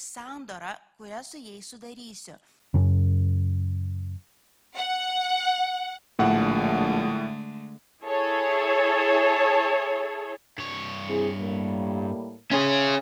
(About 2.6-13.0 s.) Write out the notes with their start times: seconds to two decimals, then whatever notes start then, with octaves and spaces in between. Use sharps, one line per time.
2.74 F#2 C#3
4.75 F#5
6.19 A#1 A2 D3 G#3 A3 F#5
8.03 E4 G#4 A4 C#5
10.58 G2 C#5
11.08 C4 E4 G#4
11.38 A2 G3 A#3
12.51 C#4 G#4 E5 C6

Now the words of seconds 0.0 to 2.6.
sandora, kurią su jais sudarysiu.